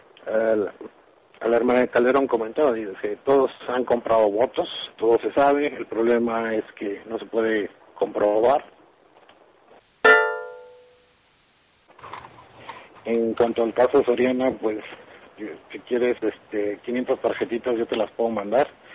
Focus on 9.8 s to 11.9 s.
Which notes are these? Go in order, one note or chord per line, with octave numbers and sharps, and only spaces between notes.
A4 B4 D5 F5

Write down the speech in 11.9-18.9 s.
en cuanto al caso Soriana, pues si quieres este 500 tarjetitas yo te las puedo mandar.